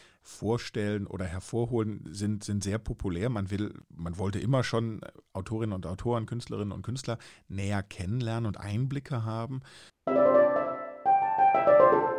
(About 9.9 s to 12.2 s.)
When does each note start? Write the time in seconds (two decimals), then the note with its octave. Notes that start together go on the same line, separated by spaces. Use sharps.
10.07 C4 G4 E5
10.16 D5
10.25 C5
10.34 D5
10.56 E5
11.06 G5
11.22 A5
11.38 G5
11.55 E5
11.67 D5
11.80 C5
11.92 A4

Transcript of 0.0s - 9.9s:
vorstellen oder hervorholen, sind, sind sehr populär. Man will, man wollte immer schon Autorinnen und Autoren, Künstlerinnen und Künstler näher kennenlernen und Einblicke haben.